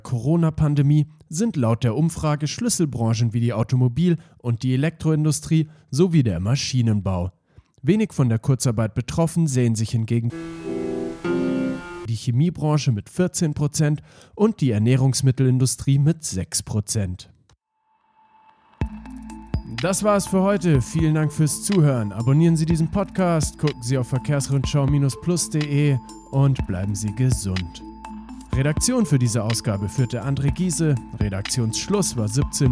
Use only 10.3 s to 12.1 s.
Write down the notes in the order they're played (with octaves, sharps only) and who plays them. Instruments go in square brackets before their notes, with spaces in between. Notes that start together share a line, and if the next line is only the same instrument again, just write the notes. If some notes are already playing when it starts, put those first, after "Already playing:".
Already playing: [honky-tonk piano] E3
[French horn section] B2 F#3 B3 E4 G4
[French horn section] C3 E3 G3 C4 [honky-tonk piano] F3